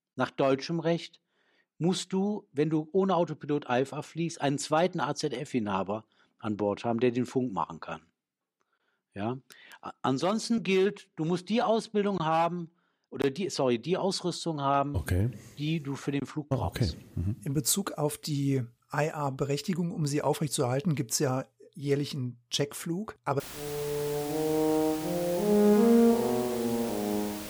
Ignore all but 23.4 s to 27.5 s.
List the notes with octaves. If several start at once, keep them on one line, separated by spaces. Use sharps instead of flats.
D3
D#3
F3
G#3
A#3
B2
A#2
G#2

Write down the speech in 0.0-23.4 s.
Nach deutschem Recht musst du, wenn du ohne Autopilot IFA fliegst, einen zweiten AZF-Inhaber an Bord haben, der den Funk machen kann. Ja. Ansonsten gilt, du musst die Ausbildung haben, oder die, sorry, die Ausrüstung haben, okay. die du für den Flug brauchst. Okay. Mhm. In Bezug auf die IA-Berechtigung, um sie aufrechtzuerhalten, gibt es ja jährlich einen Checkflug, aber